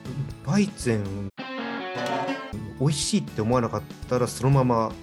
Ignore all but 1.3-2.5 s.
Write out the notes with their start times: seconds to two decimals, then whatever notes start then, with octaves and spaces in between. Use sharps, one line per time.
1.39 C4 C5
1.58 A#3 C#4
1.79 F#3
1.95 A#2 D5
2.08 B2 A3
2.25 A3 C4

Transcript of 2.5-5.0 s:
美味しいって思わなかったらそのまま。